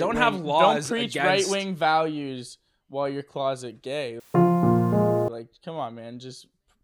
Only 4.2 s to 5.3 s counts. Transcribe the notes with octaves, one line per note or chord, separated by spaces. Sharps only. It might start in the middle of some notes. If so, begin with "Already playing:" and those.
F3 F4
A#2
G#3